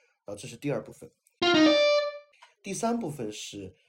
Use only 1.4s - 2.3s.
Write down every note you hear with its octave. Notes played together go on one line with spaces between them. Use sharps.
F4
D#4
D5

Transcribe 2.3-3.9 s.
第三部分是